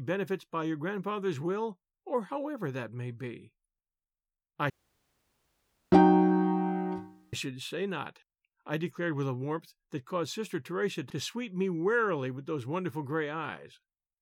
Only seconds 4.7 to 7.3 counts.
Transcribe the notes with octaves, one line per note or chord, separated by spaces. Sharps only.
F#3 D#4 G5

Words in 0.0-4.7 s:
benefits by your grandfather's will or however that may be. I